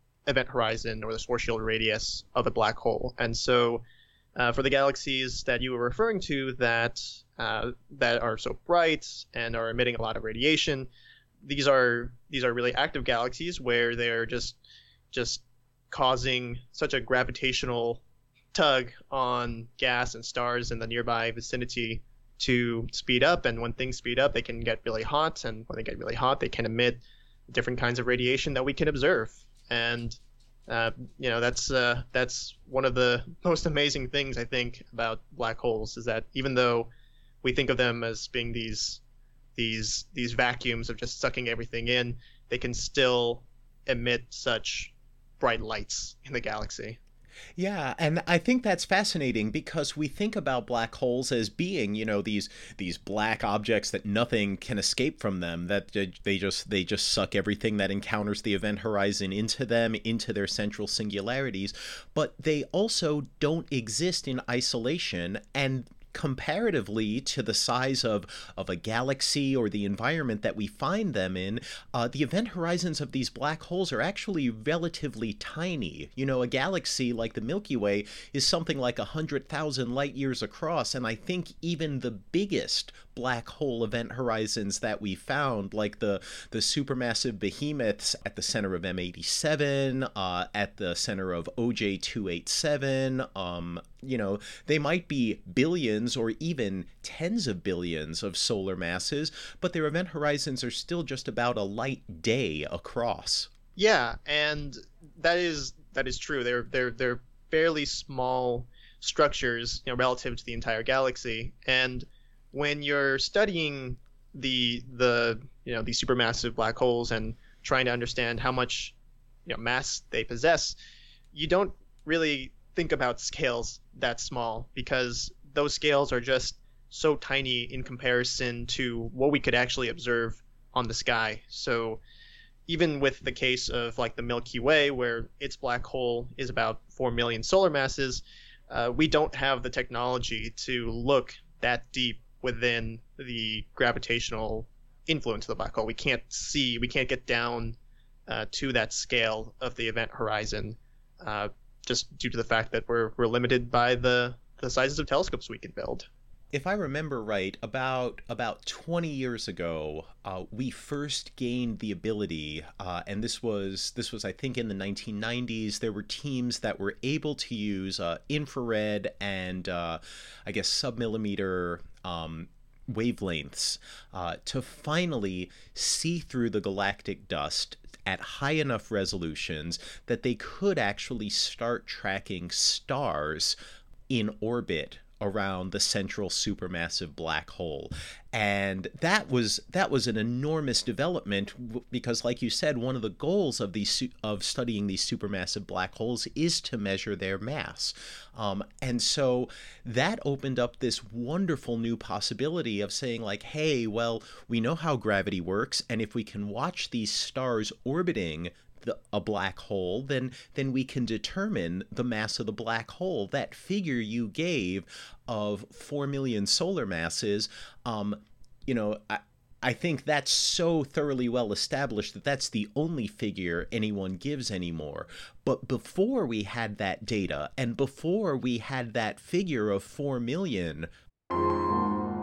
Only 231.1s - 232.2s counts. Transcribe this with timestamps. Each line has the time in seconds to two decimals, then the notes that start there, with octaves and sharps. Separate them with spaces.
231.30 F2 D#3 G#3 C6
231.50 C6
231.68 G#1 G#2 D#3 A#3